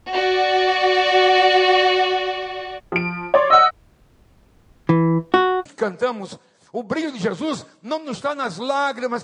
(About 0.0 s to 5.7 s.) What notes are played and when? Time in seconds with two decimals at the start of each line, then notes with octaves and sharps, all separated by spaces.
0.11 F#4 D5
2.92 F3 D7
3.34 C#5 D5 C6
3.50 D#5 F#5 E6
4.89 E3
5.34 F#4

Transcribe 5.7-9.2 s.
que cantamos. O brilho de Jesus não está nas lágrimas